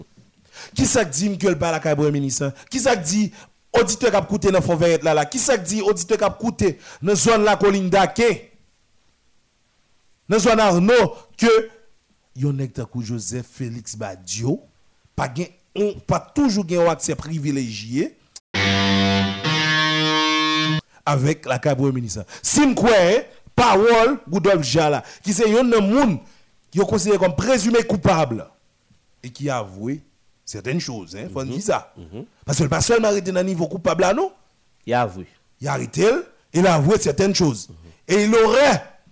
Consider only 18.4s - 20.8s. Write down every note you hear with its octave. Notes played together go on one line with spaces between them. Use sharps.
G2
D#3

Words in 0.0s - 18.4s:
Qui ça dit que le pas la caille premier ministre Qui ça dit auditeur qui a coûté dans fond vert là là. Qui ça dit auditeur qui a coûté dans zone la colline d'Aké Dans zone Arnaud que yon nèg Joseph Félix Badio pas on pas toujours un accès privilégié